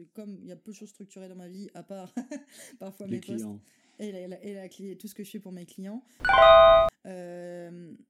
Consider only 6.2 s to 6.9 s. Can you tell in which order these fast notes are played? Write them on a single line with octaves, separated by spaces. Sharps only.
F#6 G5 C6 E5 D#6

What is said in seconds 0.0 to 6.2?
comme il y a peu de choses structurées dans ma vie, à part parfois mes clients. posts et, la, et, la, tout ce que je fais pour mes clients,